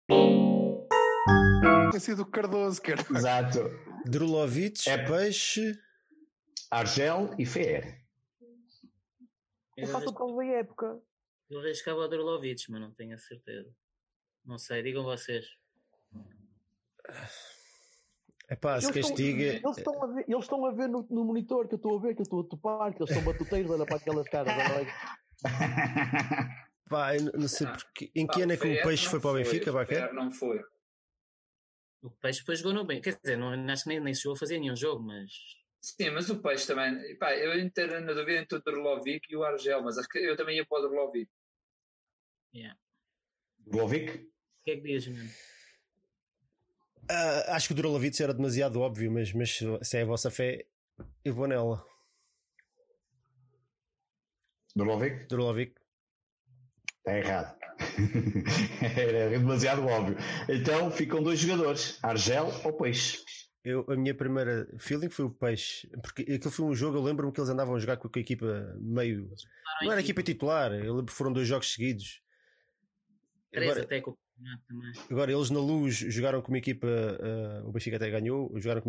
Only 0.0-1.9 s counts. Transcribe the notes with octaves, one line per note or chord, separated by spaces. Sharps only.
D3 G3 A#3 C4 C#4
A4 B4 A#5
G#1 G2 G4 G#6
G#2 E3 E5 F5 C#6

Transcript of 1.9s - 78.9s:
tinha sido o Cardoso, cara. Exato. Drulovic, É- Peixe. Argel e Fer. É fácil por causa da época. Eu arriscava o Drulovic, mas não tenho a certeza. Não sei, digam vocês. É pá, se Eles queres estão-. Eles estão a ver, eles estão a ver no, no monitor que eu estou a ver, que eu estou a topar, que eles são batuteiros, olha para aquelas caras. Pá, eu não sei porque. Em que ano é que o Peixe foi para o Benfica, Baquer? não foi. O Peixe depois jogou no bem. Quer dizer, não, acho que nem, nem chegou a fazer nenhum jogo, mas. Sim, mas o Peixe também. Pá, eu entro na dúvida entre o Drolovic e o Argel, mas acho que eu também ia para o Drolovic. Yeah. Glovic? O que é que dizes, mano? Ah, acho que o Drulovic era demasiado óbvio, mas, mas se é a vossa fé, eu vou nela. Drulovic? Drulovic. Está errado. Era demasiado óbvio. Então ficam dois jogadores: Argel ou Peixe. Eu, a minha primeira feeling foi o Peixe, porque aquilo foi um jogo, eu lembro-me que eles andavam a jogar com a equipa meio. Não era equipa titular, eu lembro que foram dois jogos seguidos. Três Agora, até com. Agora eles na luz jogaram com uma equipa, ah, o Benfica até ganhou, jogaram com